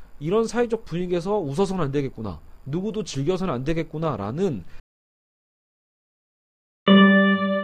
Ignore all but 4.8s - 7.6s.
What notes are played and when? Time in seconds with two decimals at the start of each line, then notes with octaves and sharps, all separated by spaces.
6.88 G3 D5